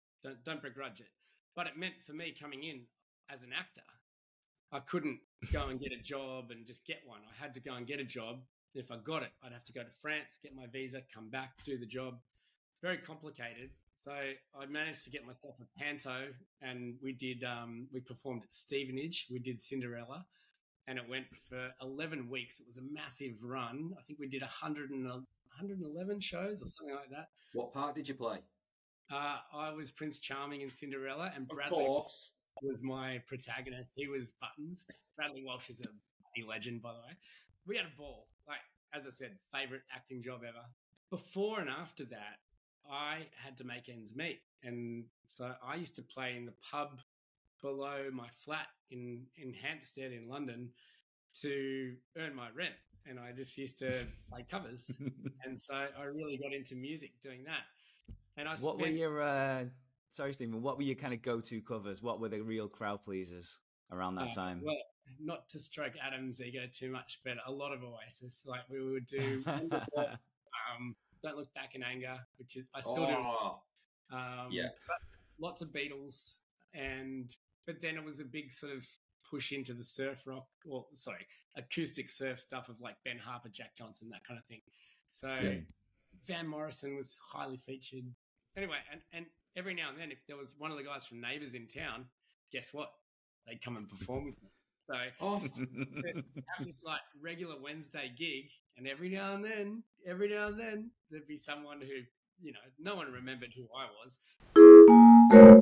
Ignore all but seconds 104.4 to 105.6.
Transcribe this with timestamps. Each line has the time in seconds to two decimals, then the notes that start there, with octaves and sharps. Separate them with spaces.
104.56 E4 G#4
104.88 A#3 G#5
105.30 G#3 A3 F#4 A#4 C5 C#5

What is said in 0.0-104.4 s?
Don't don't begrudge it. But it meant for me coming in as an actor, I couldn't go and get a job and just get one. I had to go and get a job. If I got it, I'd have to go to France, get my visa, come back, do the job. Very complicated. So I managed to get myself a panto, and we did. Um, we performed at Stevenage. We did Cinderella, and it went for eleven weeks. It was a massive run. I think we did 100 and, 111 shows or something like that. What part did you play? Uh, I was Prince Charming in Cinderella, and Bradley was my protagonist. He was Buttons. Bradley Walsh is a legend, by the way. We had a ball. Like as I said, favorite acting job ever. Before and after that, I had to make ends meet, and so I used to play in the pub below my flat in in Hampstead in London to earn my rent, and I just used to play covers, and so I really got into music doing that. And I what were your uh, sorry, Stephen? What were your kind of go-to covers? What were the real crowd pleasers around that Uh, time? Well, not to stroke Adam's ego too much, but a lot of Oasis. Like we would do, um, "Don't Look Back in Anger," which is I still Oh, do. Um, Yeah. but lots of Beatles, and but then it was a big sort of push into the surf rock, or sorry, acoustic surf stuff of like Ben Harper, Jack Johnson, that kind of thing. So Yeah. Van Morrison was highly featured. Anyway, and, and every now and then, if there was one of the guys from Neighbours in town, guess what? They'd come and perform with me. So oh, have this like regular Wednesday gig, and every now and then, every now and then, there'd be someone who, you know, no one remembered who I was,